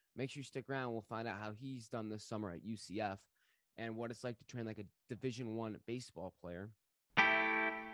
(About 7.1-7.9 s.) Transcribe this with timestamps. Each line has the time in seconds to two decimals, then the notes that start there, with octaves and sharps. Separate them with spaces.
7.18 A3 E4 G4